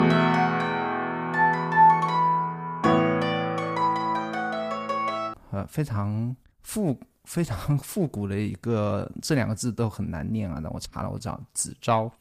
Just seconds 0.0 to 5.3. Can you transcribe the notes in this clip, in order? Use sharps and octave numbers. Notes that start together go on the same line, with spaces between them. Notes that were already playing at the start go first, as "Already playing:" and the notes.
Already playing: E2 B2 A3
E5
F#5
G5
A5
B5
A5
C#6
C#6
B5
A2 E3 B3 E4 C#5
D5
C#6
B5
B5
G5
F#5
E5
C#5
C#5
E5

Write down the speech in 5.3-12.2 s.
呃，非常复非常复古的一个，这两个字都很难念啊。那我查了，我知道子昭。